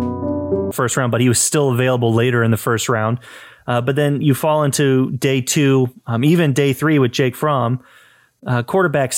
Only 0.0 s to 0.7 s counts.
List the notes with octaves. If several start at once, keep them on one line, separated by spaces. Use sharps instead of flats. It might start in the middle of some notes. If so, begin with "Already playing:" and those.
Already playing: F#2 B2 B3
D4
G3